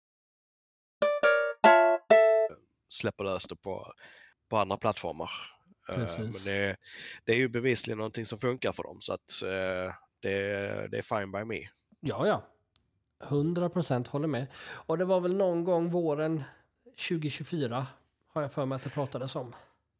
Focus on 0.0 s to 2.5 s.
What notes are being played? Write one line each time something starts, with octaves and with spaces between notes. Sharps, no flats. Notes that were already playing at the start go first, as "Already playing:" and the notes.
D5
A#4 C#5 D5
F4 C#5 E5 A5
A4 E5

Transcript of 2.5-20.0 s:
släpper lös det på, på andra plattformar. Precis. men det, det är ju bevisligen någonting som funkar för dem så att det, det är fine by me. Ja, ja. 100% håller med. Och det var väl någon gång våren 2024 har jag för mig att det pratades om.